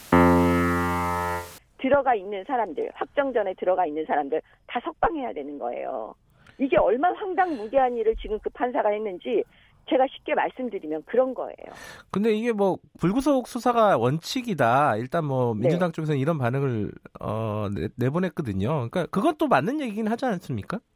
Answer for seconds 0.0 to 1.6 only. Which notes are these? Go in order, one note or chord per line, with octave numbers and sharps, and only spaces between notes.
F2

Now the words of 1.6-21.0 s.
들어가 있는 사람들, 확정 전에 들어가 있는 사람들 다 석방해야 되는 거예요. 이게 얼마나 황당무계한 일을 지금 그 판사가 했는지 제가 쉽게 말씀드리면 그런 거예요. 근데 이게 뭐 불구속 수사가 원칙이다. 일단 뭐 네. 민주당 네. 쪽에서는 이런 반응을 어, 내, 보냈거든요 그러니까 그것도 맞는 얘기긴 하지 않습니까?